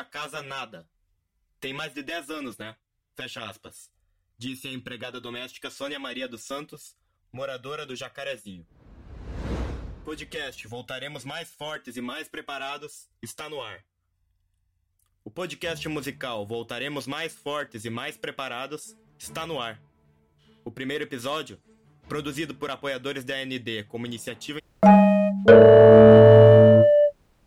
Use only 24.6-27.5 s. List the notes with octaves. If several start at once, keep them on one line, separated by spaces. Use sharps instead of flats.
G3 D#5 G#5
A2 A3 A#4 C#5 D5